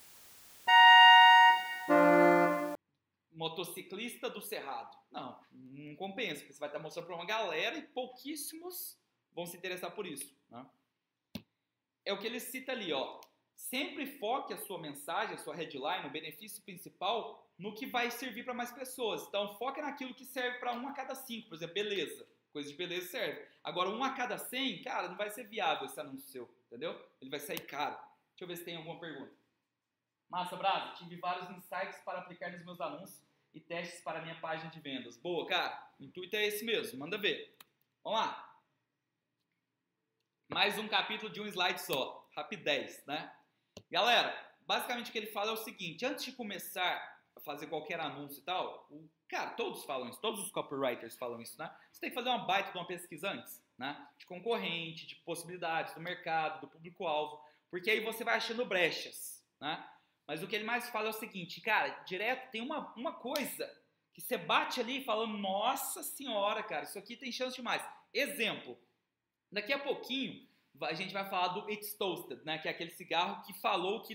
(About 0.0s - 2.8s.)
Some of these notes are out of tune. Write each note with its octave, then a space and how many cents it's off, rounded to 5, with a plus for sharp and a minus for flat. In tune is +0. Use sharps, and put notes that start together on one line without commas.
F#5 +0 A#5 +10
F3 -15 D4 +0 F4 +0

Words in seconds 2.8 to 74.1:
motociclista do Cerrado. Não, não compensa, porque você vai estar mostrando para uma galera e pouquíssimos vão se interessar por isso. Né? É o que ele cita ali, ó. Sempre foque a sua mensagem, a sua headline, o benefício principal no que vai servir para mais pessoas. Então, foque naquilo que serve para um a cada cinco. Por exemplo, beleza. Coisa de beleza serve. Agora, um a cada cem, cara, não vai ser viável esse anúncio seu, entendeu? Ele vai sair caro. Deixa eu ver se tem alguma pergunta. Massa, Brasa, tive vários insights para aplicar nos meus anúncios e testes para minha página de vendas. Boa, cara. O intuito é esse mesmo. Manda ver. Vamos lá. Mais um capítulo de um slide só. Rapidez, né? Galera, basicamente o que ele fala é o seguinte: antes de começar a fazer qualquer anúncio e tal, o, cara, todos falam isso, todos os copywriters falam isso, né? Você tem que fazer uma baita de uma pesquisa antes, né? De concorrente, de possibilidades do mercado, do público-alvo, porque aí você vai achando brechas, né? Mas o que ele mais fala é o seguinte, cara, direto tem uma, uma coisa que você bate ali falando, nossa senhora, cara, isso aqui tem chance demais. Exemplo, daqui a pouquinho a gente vai falar do It's Toasted, né, que é aquele cigarro que falou que